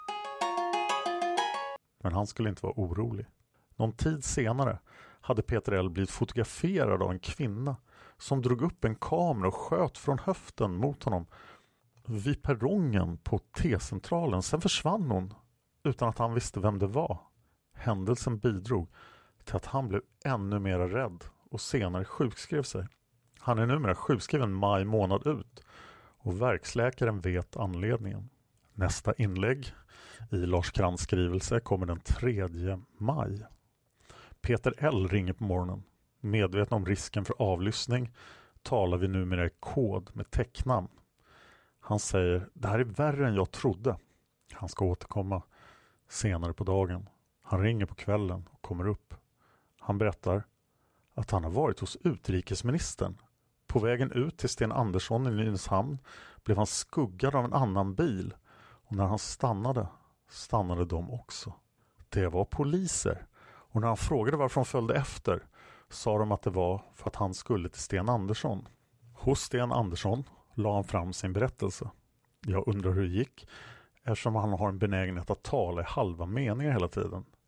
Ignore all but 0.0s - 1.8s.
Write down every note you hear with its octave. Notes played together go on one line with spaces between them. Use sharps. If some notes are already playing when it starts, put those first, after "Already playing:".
Already playing: D#6
G#4
C#5
F4 A#5 C#6
F4
G#4
C#5 B5 D#6
F4
F4
A#4 G#5 B5
C#5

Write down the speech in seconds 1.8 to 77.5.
Men han skulle inte vara orolig. Någon tid senare hade Peter L blivit fotograferad av en kvinna som drog upp en kamera och sköt från höften mot honom vid perrongen på T-centralen. Sen försvann hon utan att han visste vem det var. Händelsen bidrog till att han blev ännu mer rädd och senare sjukskrev sig. Han är numera sjukskriven maj månad ut och verksläkaren vet anledningen. Nästa inlägg i Lars Krantz skrivelse kommer den 3 maj. Peter L ringer på morgonen. Medveten om risken för avlyssning talar vi numera i kod med tecknamn. Han säger det här är värre än jag trodde. Han ska återkomma senare på dagen. Han ringer på kvällen och kommer upp. Han berättar att han har varit hos utrikesministern. På vägen ut till Sten Andersson i Nynäshamn blev han skuggad av en annan bil och när han stannade stannade de också. Det var poliser och när han frågade varför de följde efter sa de att det var för att han skulle till Sten Andersson. Hos Sten Andersson la han fram sin berättelse. Jag undrar hur det gick eftersom han har en benägenhet att tala i halva meningar hela tiden.